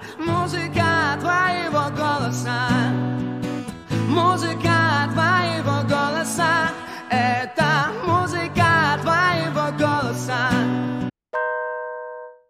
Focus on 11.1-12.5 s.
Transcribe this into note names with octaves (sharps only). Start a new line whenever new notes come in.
B4 D#5 A#5 C6 G6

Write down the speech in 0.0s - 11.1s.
Музыка твоего голоса. Музыка твоего голоса. Это музыка твоего голоса.